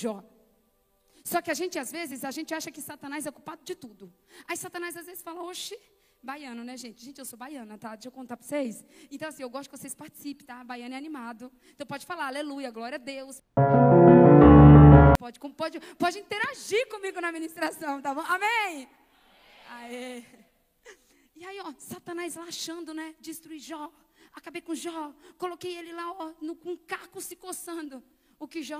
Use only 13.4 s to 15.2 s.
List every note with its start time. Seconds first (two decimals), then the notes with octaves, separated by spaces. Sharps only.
13.57 C#3
13.74 B3
13.91 F3
14.07 B3
14.24 D3
14.41 D2
14.58 D3
14.75 D2
14.92 C#3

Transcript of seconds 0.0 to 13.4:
Jó. Só que a gente, às vezes, a gente acha que Satanás é culpado de tudo. Aí Satanás, às vezes, fala, oxe, baiano, né, gente? Gente, eu sou baiana, tá? Deixa eu contar para vocês. Então, assim, eu gosto que vocês participem, tá? Baiano é animado. Então, pode falar, aleluia, glória a Deus.